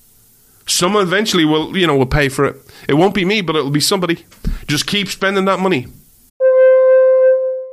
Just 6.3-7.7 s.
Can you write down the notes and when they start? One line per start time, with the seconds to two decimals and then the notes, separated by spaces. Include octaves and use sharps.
6.42 C5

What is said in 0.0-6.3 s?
Someone eventually will, you know, will pay for it. It won't be me, but it'll be somebody. Just keep spending that money.